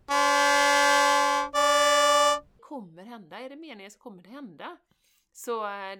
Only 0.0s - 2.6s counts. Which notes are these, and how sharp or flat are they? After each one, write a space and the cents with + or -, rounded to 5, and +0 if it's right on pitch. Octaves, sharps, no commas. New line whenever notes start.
D4 -45 C5 +0
C#4 +45 D5 +0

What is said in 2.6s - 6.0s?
kommer hända, är det meningen så kommer det hända. Så eh,